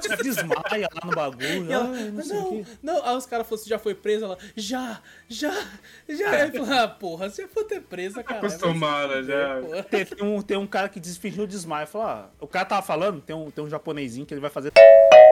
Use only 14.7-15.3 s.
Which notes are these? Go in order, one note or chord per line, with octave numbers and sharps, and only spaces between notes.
C#5 E5
D#5 F#5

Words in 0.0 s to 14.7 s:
Ela desmaia lá no bagulho. Ela, ai, não sei o não, quê. não, Aí os caras falaram, você já foi presa? Ela, já, já, já. Eu falei, ah, porra, se eu for ter presa, cara. Acostumada já. Tem, tem um, tem um cara que desfingiu desmaio. Falou, ó, o cara tava falando, tem um, tem um japonesinho que ele vai fazer